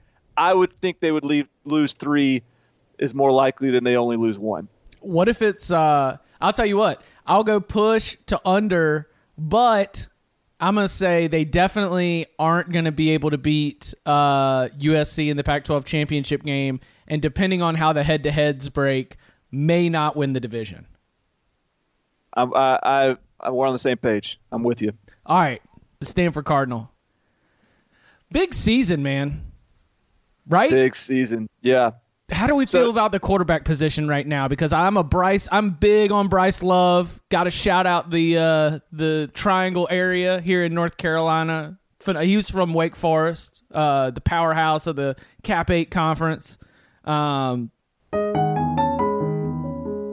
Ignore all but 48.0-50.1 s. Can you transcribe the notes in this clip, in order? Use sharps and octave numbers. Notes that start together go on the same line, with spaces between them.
G#3 D#5
D#3 F#5
E2 G#5
C#4 A5
G#3 B5
D#3
E2
C#4
G#3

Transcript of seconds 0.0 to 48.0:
I would think they would leave lose three is more likely than they only lose one. What if it's? Uh, I'll tell you what. I'll go push to under, but I'm gonna say they definitely aren't gonna be able to beat uh, USC in the Pac-12 championship game, and depending on how the head-to-heads break, may not win the division. I'm, I, I I we're on the same page. I'm with you. All right, the Stanford Cardinal. Big season, man. Right? Big season. Yeah. How do we So- feel about the quarterback position right now? Because I'm a Bryce. I'm big on Bryce Love. Got to shout out the uh, the Triangle area here in North Carolina. He was from Wake Forest, uh, the powerhouse of the Cap Eight conference. Um,